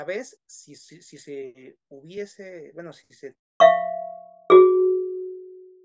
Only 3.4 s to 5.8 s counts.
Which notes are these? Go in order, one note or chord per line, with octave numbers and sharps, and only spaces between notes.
E5 F5 C#6
F#4 G#4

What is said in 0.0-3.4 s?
vez, si, si, se hubiese, bueno, si se,